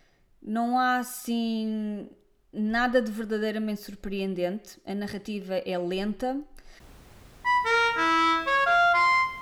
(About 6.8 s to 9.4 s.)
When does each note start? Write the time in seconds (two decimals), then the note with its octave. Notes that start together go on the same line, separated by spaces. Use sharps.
7.45 B5
7.66 A#4
7.97 E4
8.47 C#5
8.66 F5
8.94 C6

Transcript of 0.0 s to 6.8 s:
não há assim nada de verdadeiramente surpreendente. A narrativa é lenta, uh,